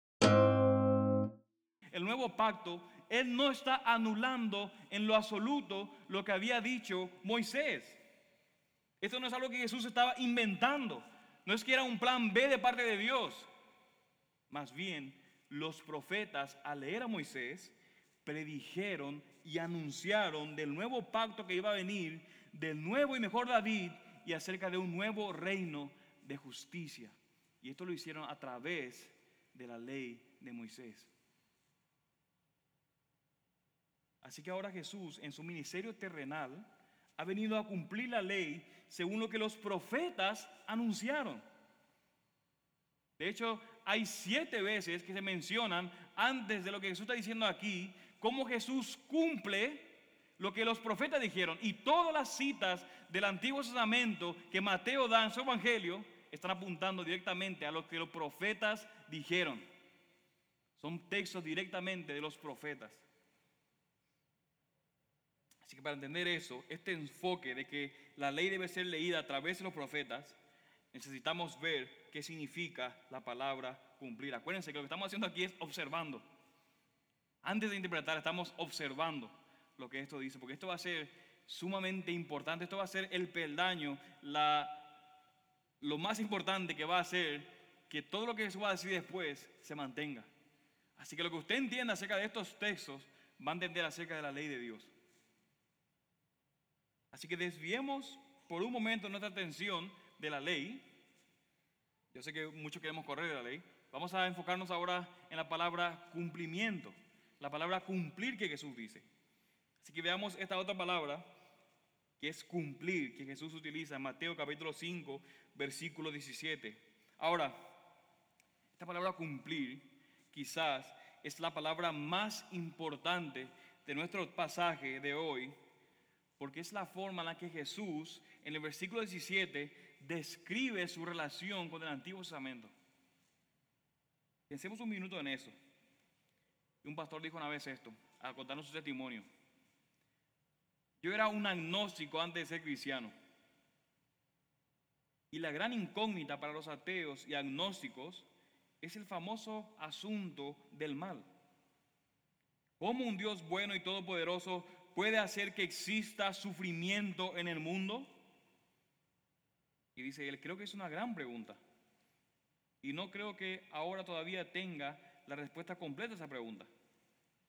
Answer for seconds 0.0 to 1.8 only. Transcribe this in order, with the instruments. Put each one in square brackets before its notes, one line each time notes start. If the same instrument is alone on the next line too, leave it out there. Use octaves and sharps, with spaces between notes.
[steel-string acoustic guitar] G#2 C4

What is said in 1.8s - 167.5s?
el nuevo pacto, Él no está anulando en lo absoluto lo que había dicho Moisés. Esto no es algo que Jesús estaba inventando. No es que era un plan B de parte de Dios. Más bien, los profetas al leer a Moisés predijeron y anunciaron del nuevo pacto que iba a venir, del nuevo y mejor David y acerca de un nuevo reino de justicia. Y esto lo hicieron a través de la ley de Moisés. Así que ahora Jesús en su ministerio terrenal ha venido a cumplir la ley según lo que los profetas anunciaron. De hecho, hay siete veces que se mencionan antes de lo que Jesús está diciendo aquí, cómo Jesús cumple lo que los profetas dijeron y todas las citas del Antiguo Testamento que Mateo da en su Evangelio están apuntando directamente a lo que los profetas dijeron. Son textos directamente de los profetas. Así que para entender eso, este enfoque de que la ley debe ser leída a través de los profetas, necesitamos ver qué significa la palabra cumplir. Acuérdense que lo que estamos haciendo aquí es observando. Antes de interpretar, estamos observando lo que esto dice, porque esto va a ser sumamente importante, esto va a ser el peldaño, lo más importante que va a hacer que todo lo que se va a decir después se mantenga. Así que lo que usted entienda acerca de estos textos va a entender acerca de la ley de Dios. Así que desviemos por un momento nuestra atención de la ley. Yo sé que muchos queremos correr de la ley. Vamos a enfocarnos ahora en la palabra cumplimiento, la palabra cumplir que Jesús dice. Así que veamos esta otra palabra que es cumplir, que Jesús utiliza en Mateo capítulo 5, versículo 17. Ahora, esta palabra cumplir quizás es la palabra más importante de nuestro pasaje de hoy, porque es la forma en la que Jesús, en el versículo 17, describe su relación con el Antiguo Testamento. Pensemos un minuto en eso. Un pastor dijo una vez esto, al contarnos su testimonio. Yo era un agnóstico antes de ser cristiano. Y la gran incógnita para los ateos y agnósticos es el famoso asunto del mal. ¿Cómo un Dios bueno y todopoderoso puede hacer que exista sufrimiento en el mundo? Y dice él, creo que es una gran pregunta. Y no creo que ahora todavía tenga la respuesta completa a esa pregunta.